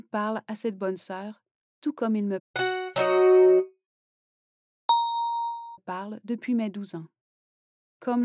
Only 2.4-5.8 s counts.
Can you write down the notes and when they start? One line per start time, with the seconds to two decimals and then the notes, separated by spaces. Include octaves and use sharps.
2.56 F#4 F#5
2.96 F#3 D#4 F#4 D#5
4.89 A#5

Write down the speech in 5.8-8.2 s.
parle depuis mes douze ans. Comme